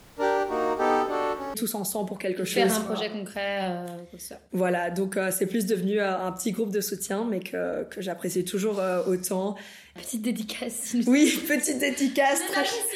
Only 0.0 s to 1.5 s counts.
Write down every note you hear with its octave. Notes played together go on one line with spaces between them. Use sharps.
D4 G4 A#4
A#3 D#4 F#4
B3 D#4 G4 A4
D4 F#4 A4
C#4